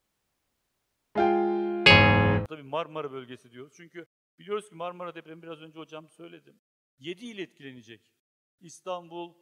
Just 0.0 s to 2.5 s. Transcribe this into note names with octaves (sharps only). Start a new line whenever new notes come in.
G#3 F4 G5
F#1 E2 G#2 G#4 C#5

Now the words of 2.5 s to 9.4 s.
tabii Marmara bölgesi diyoruz. Çünkü biliyoruz ki Marmara depremi biraz önce hocam söyledi. 7 il etkilenecek. İstanbul,